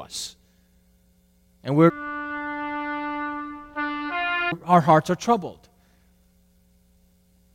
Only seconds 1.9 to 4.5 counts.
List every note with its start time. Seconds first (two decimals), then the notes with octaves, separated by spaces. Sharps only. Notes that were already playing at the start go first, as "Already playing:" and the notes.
Already playing: D4
3.75 D4
4.10 F4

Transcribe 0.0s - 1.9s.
us. And